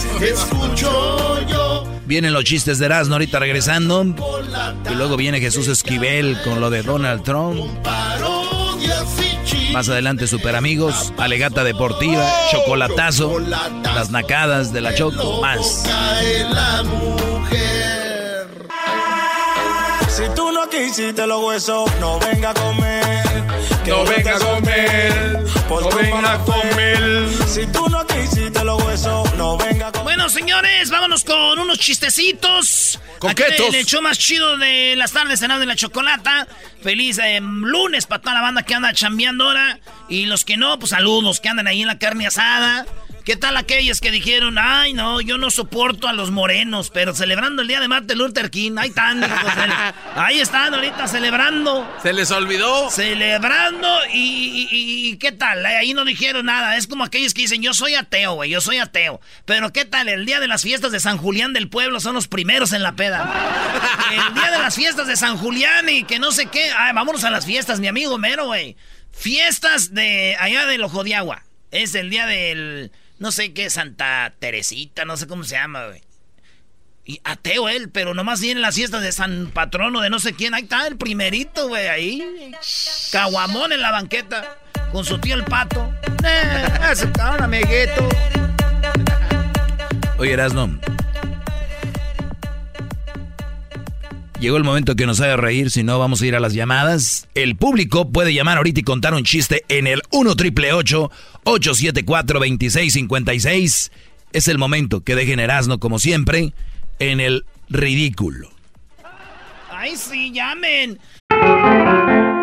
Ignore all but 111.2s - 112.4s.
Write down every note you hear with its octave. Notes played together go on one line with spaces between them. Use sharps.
A4
F#3 G#4
G#4
A3 C4
G4
E4
F#3 F4
A3 C4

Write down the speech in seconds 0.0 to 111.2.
escucho yo. Vienen los chistes de Erasmo ahorita regresando. Y luego viene Jesús Esquivel con lo de Donald Trump. Parodias y chistes. Más adelante, super amigos, alegata deportiva, chocolatazo, las nacadas de la Choco, más. Si tú no quisiste los huesos, no venga a comer. Que No venga a comer, por no venga a comer. Si tú no quisiste los huesos, no venga a comer. Bueno, señores, vámonos con unos chistecitos. Coquetos. El show más chido de las tardes, cenado de la chocolata. Feliz eh, lunes para toda la banda que anda chambeando ahora. Y los que no, pues saludos, que andan ahí en la carne asada. ¿Qué tal aquellos que dijeron, ay, no, yo no soporto a los morenos, pero celebrando el día de Martin Luther King? Ahí están, ahí están ahorita celebrando. ¿Se les olvidó? Celebrando y- y ¿qué tal? Ahí no dijeron nada. Es como aquellos que dicen, yo soy ateo, güey, yo soy ateo. Pero ¿qué tal? El día de las fiestas de San Julián del Pueblo son los primeros en la peda. El día de las fiestas de San Julián y que no sé qué. Ay, vámonos a las fiestas, mi amigo Mero, güey. Fiestas de allá del Ojo de Agua. Es el día del, no sé qué, Santa Teresita, no sé cómo se llama, güey. Y ateo él, pero nomás vienen las fiestas de San Patrono de no sé quién. Ahí está el primerito, güey, ahí. Caguamón en la banqueta. Con su tío el pato. Eh, ese cabrón, amiguito. Oye, Erasno. Llegó el momento que nos haga reír, si no vamos a ir a las llamadas. El público puede llamar ahorita y contar un chiste en el 1 triple 874 2656. Es el momento que dejen Erasno, como siempre, en el ridículo. Ay, sí, llamen.